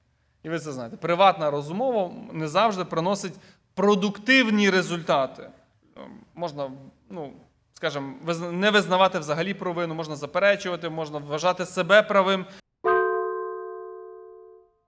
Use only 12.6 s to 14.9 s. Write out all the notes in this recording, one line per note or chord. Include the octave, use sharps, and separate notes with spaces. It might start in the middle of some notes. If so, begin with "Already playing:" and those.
F#4 A4 F5 C6 D#6 G6